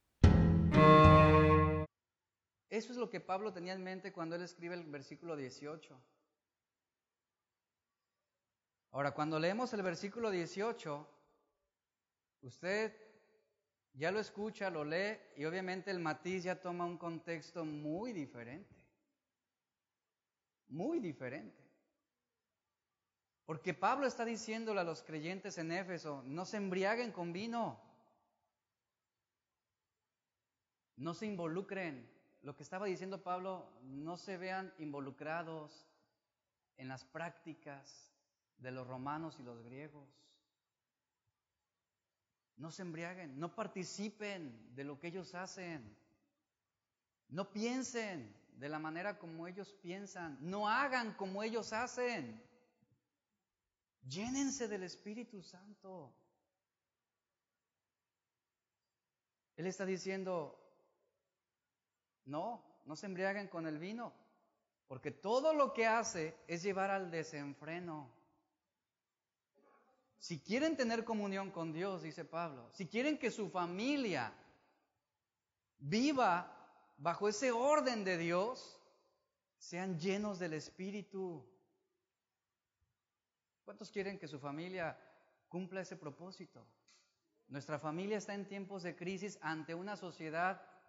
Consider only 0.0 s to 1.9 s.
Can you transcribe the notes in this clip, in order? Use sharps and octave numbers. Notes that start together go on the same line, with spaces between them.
F2 E3 G#3
C3 D#3 F#3
F2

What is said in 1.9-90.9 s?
Eso es lo que Pablo tenía en mente cuando él escribe el versículo 18. Ahora, cuando leemos el versículo 18, usted ya lo escucha, lo lee y obviamente el matiz ya toma un contexto muy diferente. Muy diferente. Porque Pablo está diciéndole a los creyentes en Éfeso, no se embriaguen con vino, no se involucren, lo que estaba diciendo Pablo, no se vean involucrados en las prácticas de los romanos y los griegos. No se embriaguen, no participen de lo que ellos hacen. No piensen de la manera como ellos piensan. No hagan como ellos hacen. Llénense del Espíritu Santo. Él está diciendo, no, no se embriaguen con el vino, porque todo lo que hace es llevar al desenfreno. Si quieren tener comunión con Dios, dice Pablo, si quieren que su familia viva bajo ese orden de Dios, sean llenos del Espíritu. ¿Cuántos quieren que su familia cumpla ese propósito? Nuestra familia está en tiempos de crisis ante una sociedad